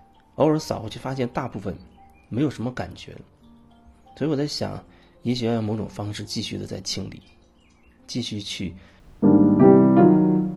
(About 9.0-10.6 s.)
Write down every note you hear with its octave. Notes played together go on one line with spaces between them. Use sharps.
G#2 D#3 G3 A#3 D4
C3 E3 G3 G4
D#3 F#3 F4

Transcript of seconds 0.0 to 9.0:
偶尔扫过去发现大部分没有什么感觉，所以我在想，也许要用某种方式继续的在清理。继续去